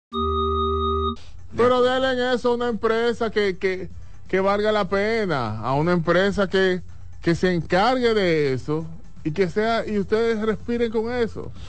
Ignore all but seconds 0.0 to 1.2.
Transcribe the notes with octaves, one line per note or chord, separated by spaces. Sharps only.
D#2 G4 D#6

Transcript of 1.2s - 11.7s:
Pero denle en eso a una empresa que, que, que valga la pena, a una empresa que, que se encargue de eso y que sea, y ustedes respiren con eso.